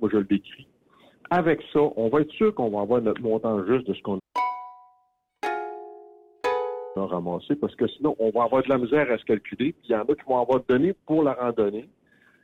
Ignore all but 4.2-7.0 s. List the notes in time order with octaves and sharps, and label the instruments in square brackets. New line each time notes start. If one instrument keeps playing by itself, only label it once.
[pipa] F#5 B5
F4 F#4 G#4
G#4 A4 B4 F#5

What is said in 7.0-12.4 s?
a ramassé parce que sinon, on va avoir de la misère à se calculer. Puis il y en a qui vont avoir donné pour la randonnée,